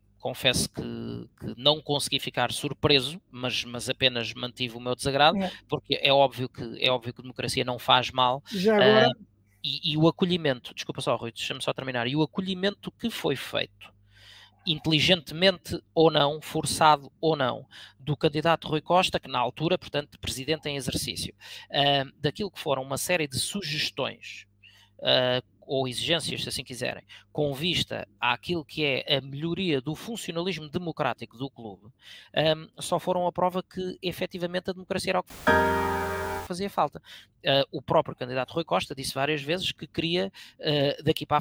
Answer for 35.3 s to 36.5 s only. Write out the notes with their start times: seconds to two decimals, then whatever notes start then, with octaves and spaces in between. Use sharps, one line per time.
35.47 F2 G3 A#4 D#5 G6 G#6